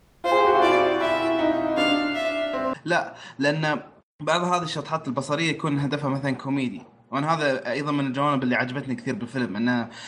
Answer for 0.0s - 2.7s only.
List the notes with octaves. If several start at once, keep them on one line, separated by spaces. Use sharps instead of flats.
F4 C5
G#4
G4
F#4
F4
E4 D5
E4 E5
D#4
D4 F5
E5
C4